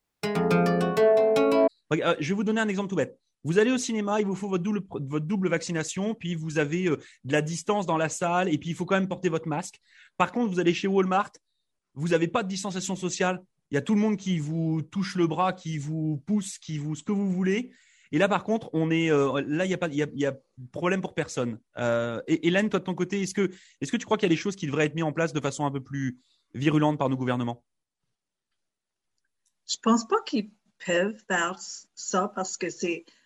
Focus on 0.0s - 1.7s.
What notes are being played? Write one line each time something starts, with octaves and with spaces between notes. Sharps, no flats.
G#3
F2
F3
D5
F#4
A3
C4
C#4
E4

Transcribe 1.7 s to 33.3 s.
euh, je vais vous donner un exemple tout bête. Vous allez au cinéma, il vous faut votre double, votre double vaccination, puis vous avez euh, de la distance dans la salle, et puis il faut quand même porter votre masque. Par contre, vous allez chez Walmart, vous n'avez pas de distanciation sociale. Il y a tout le monde qui vous touche le bras, qui vous pousse, qui vous ce que vous voulez. Et là, par contre, on est euh, là, il y a pas, il y a, problème pour personne. Euh, et Hélène, toi de ton côté, est-ce que est-ce que tu crois qu'il y a des choses qui devraient être mises en place de façon un peu plus virulente par nos gouvernements? Je pense pas qu'ils peuvent faire ça parce que c'est